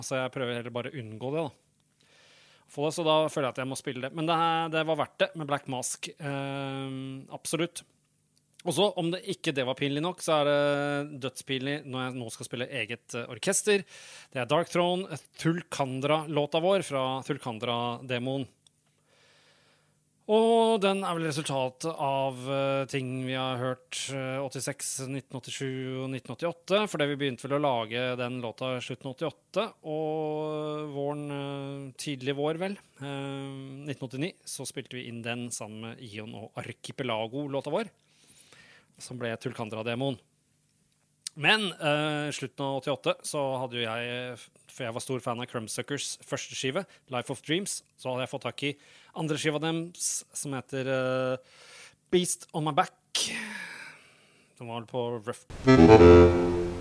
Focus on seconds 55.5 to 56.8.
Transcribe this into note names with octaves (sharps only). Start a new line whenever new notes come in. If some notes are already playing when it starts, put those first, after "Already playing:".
C3
E2
A2
F2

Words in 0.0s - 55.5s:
så jeg prøver heller bare å unngå det. da. Det, så da føler jeg at jeg må spille det. Men det, det var verdt det med Black Mask. Eh, absolutt. Og så, om det ikke det var pinlig nok, så er det dødspinlig når jeg nå skal spille eget eh, orkester. Det er Dark Throne, Tulkandra-låta vår fra Tulkandra-demoen. Og den er vel resultatet av eh, ting vi har hørt eh, 86, 1987 og 1988. Fordi vi begynte vel å lage den låta slutten av 88, og våren, eh, tidlig vår, vel, eh, 1989, så spilte vi inn den sammen med Ion og Archipelago-låta vår som ble Tulkandra-demoen. Men uh, slutten av 88 så hadde jo jeg, for jeg var stor fan av Crumbsuckers første skive, Life of Dreams, så hadde jeg fått tak i andre skiva deres, som heter uh, Beast On My Back. Den var vel på Rough